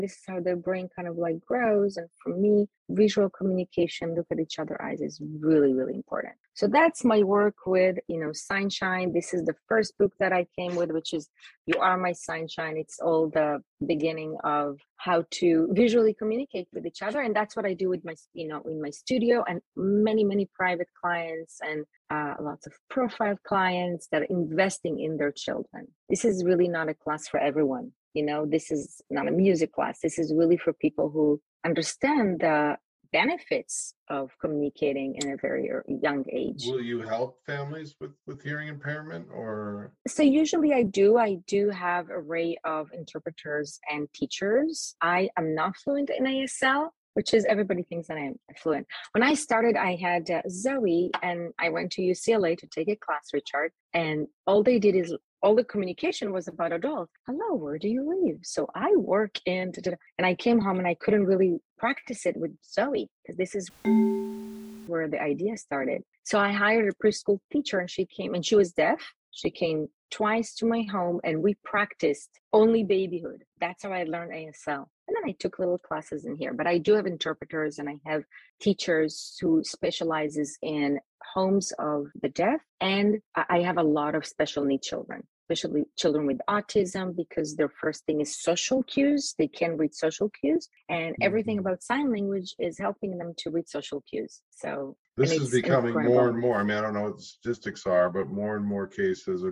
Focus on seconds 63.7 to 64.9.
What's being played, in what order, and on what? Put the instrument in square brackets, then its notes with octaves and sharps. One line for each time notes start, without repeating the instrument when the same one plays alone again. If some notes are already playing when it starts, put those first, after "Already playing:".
[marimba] A3 G4